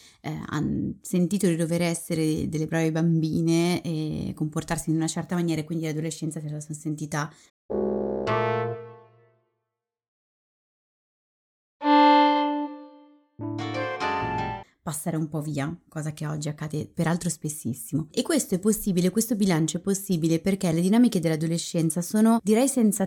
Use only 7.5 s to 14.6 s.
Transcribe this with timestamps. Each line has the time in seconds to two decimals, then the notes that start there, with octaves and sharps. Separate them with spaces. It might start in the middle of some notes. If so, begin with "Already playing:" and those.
7.70 C2 G#3 F#4
8.27 A#2 A3
11.83 D4 C5
13.39 A2 D4 E4
13.58 A#3 F#4 A4
13.74 C5 D5
14.00 F#2 G#3 D5 A5 C6 D#6 F#6
14.20 A1 A#2
14.38 G3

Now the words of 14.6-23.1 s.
passare un po' via, cosa che oggi accade peraltro spessissimo. E questo è possibile, questo bilancio è possibile perché le dinamiche dell'adolescenza sono direi senza